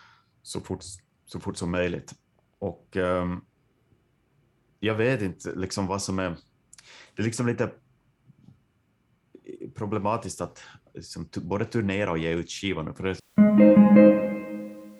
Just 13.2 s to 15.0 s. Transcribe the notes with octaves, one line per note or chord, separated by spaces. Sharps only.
G#3
D#4 C5
G#3
D#4 C5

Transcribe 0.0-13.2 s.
så fort, så fort som möjligt. Och um, jag vet inte liksom vad som är... Det är liksom lite problematiskt att liksom, både turnera och ge ut skivor nu, för det